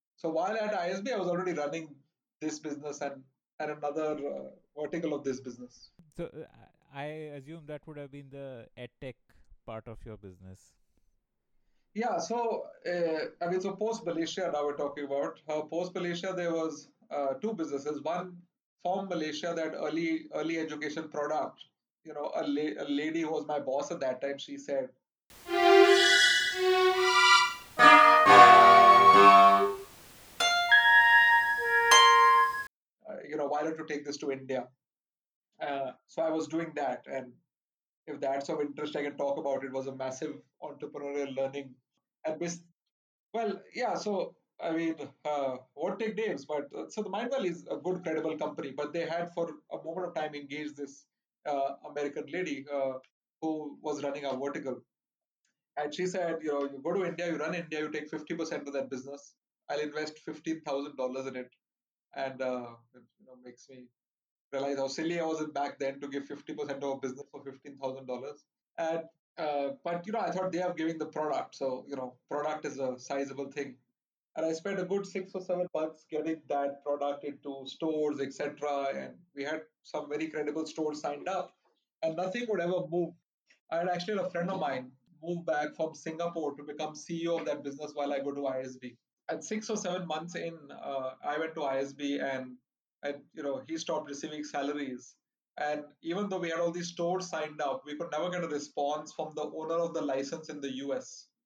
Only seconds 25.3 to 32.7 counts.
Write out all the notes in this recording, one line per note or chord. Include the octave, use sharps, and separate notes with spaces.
F4 G4
F#6 G#6 A6 B6
F#4
B5 D6 F6
A#3 D4 D#5
G2 A#2 B3 C#6
G2
F5
A#5 G#6
A#4
C6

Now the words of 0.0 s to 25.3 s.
So while at ISB, I was already running this business and and another uh, vertical of this business. So uh, I assume that would have been the edtech part of your business. Yeah, so uh, I mean, so post Malaysia, now we're talking about. Uh, post Malaysia, there was uh, two businesses. One from Malaysia, that early early education product. You know, a, la- a lady who was my boss at that time, she said,